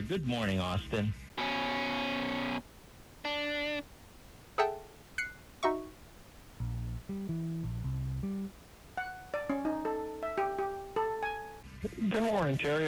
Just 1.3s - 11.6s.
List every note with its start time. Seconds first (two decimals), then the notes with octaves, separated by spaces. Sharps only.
1.38 B2 C#4
3.25 D4
4.58 G#4 A4 E5 F#5 G5 A5
5.18 F#6 C7 C#7
5.63 D#4 F#4 E5 C#6
6.60 A#1
7.09 G3
7.29 E3
7.63 A#1
7.84 C2
8.23 G3
8.97 F#5
9.34 D5
9.50 C#4
9.65 D#4
9.85 A4
10.23 E5
10.38 G4
10.58 G4
10.96 A4
11.23 G#5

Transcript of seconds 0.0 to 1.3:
Good morning, Austin.